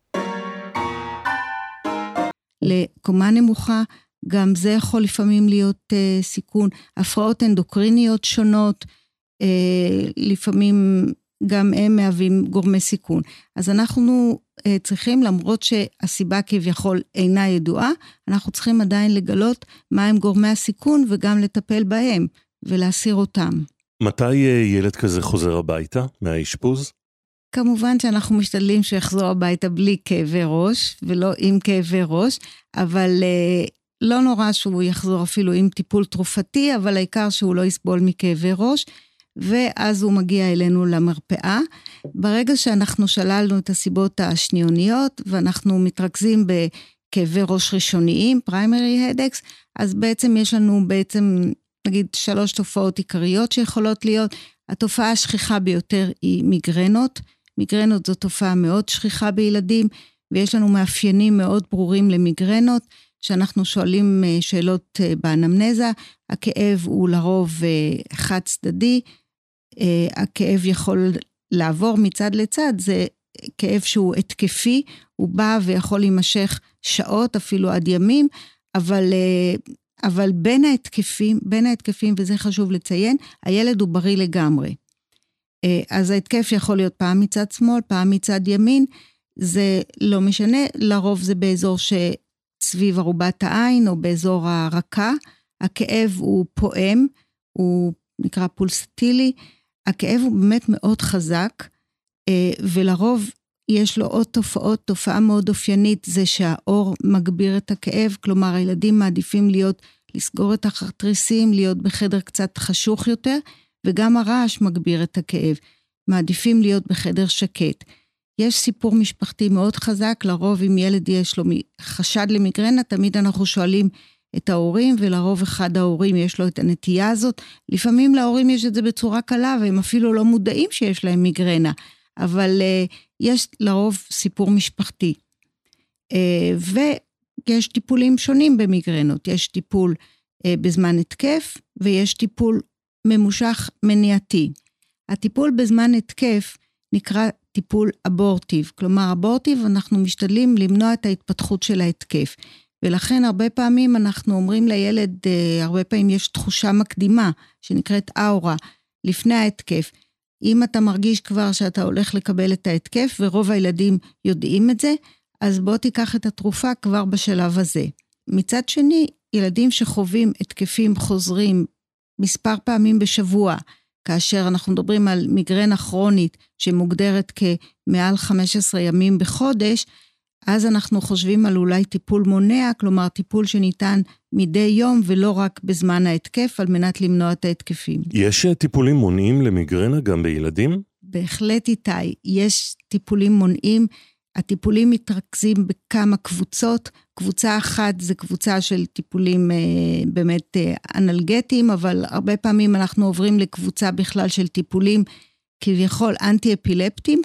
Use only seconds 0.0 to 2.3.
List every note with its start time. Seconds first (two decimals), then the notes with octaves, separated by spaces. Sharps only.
0.14 F#3 G3 A#3 C#5
0.75 E2 A#2 A#5 C#6 C#7
1.25 G5 A5 B5 C6 F#6 A6
1.85 G#3 D#4 A#4 G#5 E6
2.16 F#3 D#4 C5 D5 F5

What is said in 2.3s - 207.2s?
לקומה נמוכה, גם זה יכול לפעמים להיות uh, סיכון. הפרעות אנדוקריניות שונות, לפעמים גם הם מהווים גורמי סיכון. אז אנחנו uh, צריכים, למרות שהסיבה כביכול אינה ידועה, אנחנו צריכים עדיין לגלות מהם גורמי הסיכון וגם לטפל בהם ולהסיר אותם. מתי ילד כזה חוזר הביתה מהאשפוז? כמובן שאנחנו משתדלים שיחזור הביתה בלי כאבי ראש, ולא עם כאבי ראש, אבל לא נורא שהוא יחזור אפילו עם טיפול תרופתי, אבל העיקר שהוא לא יסבול מכאבי ראש, ואז הוא מגיע אלינו למרפאה. ברגע שאנחנו שללנו את הסיבות השניוניות, ואנחנו מתרכזים בכאבי ראש ראשוניים, פריימרי הדקס, אז בעצם יש לנו בעצם, נגיד, שלוש תופעות עיקריות שיכולות להיות. התופעה השכיחה ביותר היא מיגרנות. מיגרנות זו תופעה מאוד שכיחה בילדים, ויש לנו מאפיינים מאוד ברורים למיגרנות. שאנחנו שואלים אה, שאלות אה, באנמנזה, הכאב הוא לרוב אה, חד צדדי, הכאב יכול לעבור מצד לצד, זה כאב שהוא התקפי, הוא בא ויכול להימשך שעות, אפילו עד ימים, אבל, אבל בין ההתקפים, בין ההתקפים, וזה חשוב לציין, הילד הוא בריא לגמרי. אז ההתקף יכול להיות פעם מצד שמאל, פעם מצד ימין, זה לא משנה, לרוב זה באזור ש... סביב ערובת העין או באזור הרקה. הכאב הוא פועם, הוא נקרא פולסטילי. הכאב הוא באמת מאוד חזק, אה, ולרוב יש לו עוד תופעות, תופעה מאוד אופיינית זה שהאור מגביר את הכאב, כלומר הילדים מעדיפים להיות, לסגור את החתריסים, להיות בחדר קצת חשוך יותר, וגם הרעש מגביר את הכאב. מעדיפים להיות בחדר שקט. יש סיפור משפחתי מאוד חזק, לרוב אם ילד יש לו חשד למיגרנה, תמיד אנחנו שואלים את ההורים, ולרוב אחד ההורים יש לו את הנטייה הזאת. לפעמים להורים יש את זה בצורה קלה, והם אפילו לא מודעים שיש להם מיגרנה, אבל uh, יש לרוב סיפור משפחתי. Uh, ויש טיפולים שונים במיגרנות, יש טיפול uh, בזמן התקף, ויש טיפול ממושך מניעתי. הטיפול בזמן התקף נקרא טיפול אבורטיב. כלומר, אבורטיב, אנחנו משתדלים למנוע את ההתפתחות של ההתקף. ולכן הרבה פעמים אנחנו אומרים לילד, אה, הרבה פעמים יש תחושה מקדימה, שנקראת אאורה, לפני ההתקף. אם אתה מרגיש כבר שאתה הולך לקבל את ההתקף, ורוב הילדים יודעים את זה, אז בוא תיקח את התרופה כבר בשלב הזה. מצד שני, ילדים שחווים התקפים חוזרים מספר פעמים בשבוע, כאשר אנחנו מדברים על מיגרנה כרונית שמוגדרת כמעל 15 ימים בחודש, אז אנחנו חושבים על אולי טיפול מונע, כלומר טיפול שניתן מדי יום ולא רק בזמן ההתקף, על מנת למנוע את ההתקפים. יש טיפולים מונעים למיגרנה גם בילדים? בהחלט איתי, יש טיפולים מונעים. הטיפולים מתרכזים בכמה קבוצות. קבוצה אחת זה קבוצה של טיפולים אה, באמת אה, אנלגטיים, אבל הרבה פעמים אנחנו עוברים לקבוצה בכלל של טיפולים כביכול אנטי-אפילפטיים,